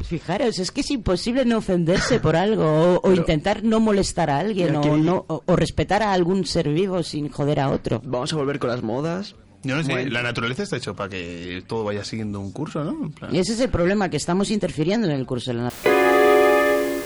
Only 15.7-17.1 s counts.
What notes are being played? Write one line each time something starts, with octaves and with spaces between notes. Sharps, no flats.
C#4 F4 F#4 G#4 B4 D5